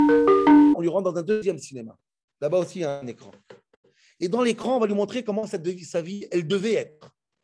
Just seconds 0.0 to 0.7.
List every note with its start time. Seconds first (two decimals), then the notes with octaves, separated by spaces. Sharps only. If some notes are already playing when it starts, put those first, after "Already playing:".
Already playing: D4
0.09 A#4
0.28 G4
0.47 D4